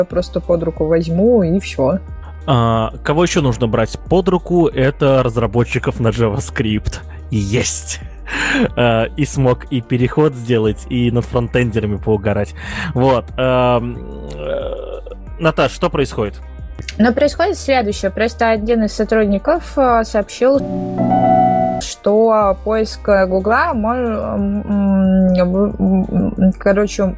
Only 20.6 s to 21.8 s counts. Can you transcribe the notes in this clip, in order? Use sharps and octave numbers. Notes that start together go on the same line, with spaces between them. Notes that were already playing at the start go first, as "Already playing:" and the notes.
Already playing: B2 F#3 C#4 D5
B2 F#3 C#4 E5
F#5
E5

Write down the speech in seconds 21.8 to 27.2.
что поиск Гугла короче,